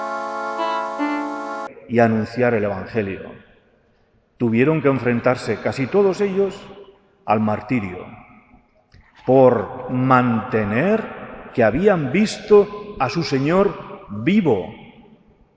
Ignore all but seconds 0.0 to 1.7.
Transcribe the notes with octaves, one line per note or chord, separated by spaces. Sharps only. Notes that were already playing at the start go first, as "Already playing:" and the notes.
Already playing: A3 C#4 F4 A4
E4
D4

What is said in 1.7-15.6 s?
y anunciar el Evangelio. tuvieron que enfrentarse casi todos ellos al martirio por mantener que habían visto a su Señor vivo.